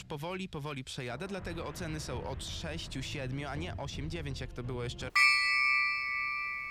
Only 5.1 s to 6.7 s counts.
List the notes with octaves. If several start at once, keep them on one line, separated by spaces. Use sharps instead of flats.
D6 B6 C#7 D7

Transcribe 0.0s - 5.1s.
powoli, powoli przejada, dlatego oceny są od 6, 7, a nie 8, 9 jak to było jeszcze